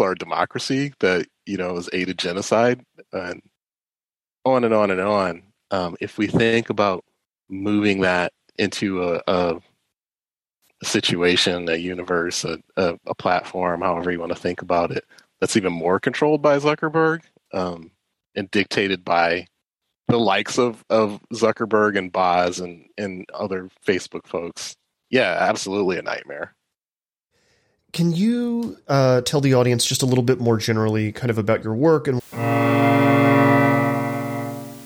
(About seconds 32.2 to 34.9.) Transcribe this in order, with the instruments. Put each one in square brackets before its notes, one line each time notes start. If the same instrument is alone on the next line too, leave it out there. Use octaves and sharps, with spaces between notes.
[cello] A#2 C#3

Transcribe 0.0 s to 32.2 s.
our democracy, that you know has aided genocide, and on and on and on. Um, if we think about moving that into a, a, situation, a universe, a, a, a, platform, however you want to think about it, that's even more controlled by Zuckerberg um, and dictated by the likes of, of Zuckerberg and Boz and, and other Facebook folks. Yeah, absolutely a nightmare. Can you uh, tell the audience just a little bit more generally, kind of about your work and